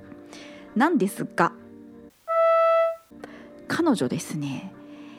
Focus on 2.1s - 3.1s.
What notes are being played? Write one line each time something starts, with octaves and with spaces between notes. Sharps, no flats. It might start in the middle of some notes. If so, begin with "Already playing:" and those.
E5